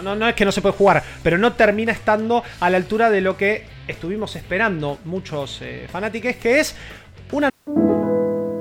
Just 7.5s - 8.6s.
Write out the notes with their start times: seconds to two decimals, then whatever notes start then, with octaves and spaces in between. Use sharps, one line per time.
7.67 D4
7.76 A2 E3 G#3 B3 E4
7.89 G#4
8.02 B4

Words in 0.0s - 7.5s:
no, no es que no se puede jugar, pero no termina estando a la altura de lo que estuvimos esperando muchos eh, fanáticos, que es una